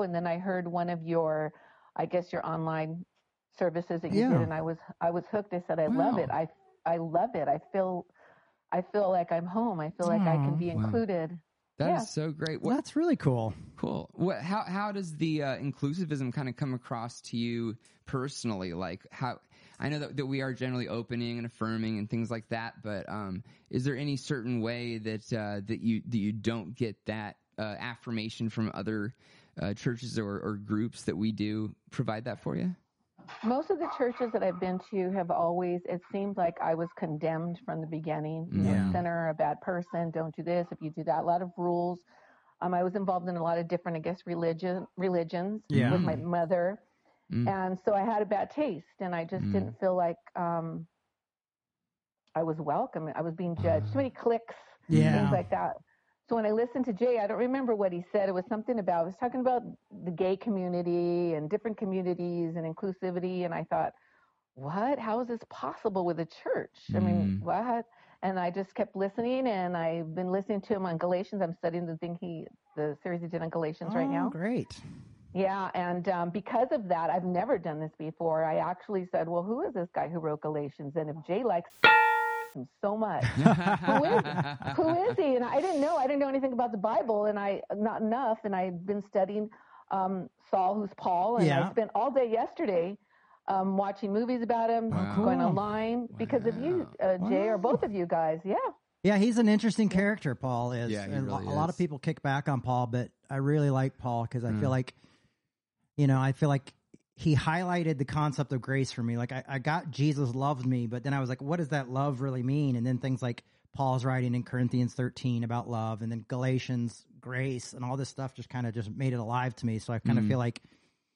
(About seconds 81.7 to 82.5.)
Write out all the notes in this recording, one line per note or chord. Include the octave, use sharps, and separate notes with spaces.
A#4 A5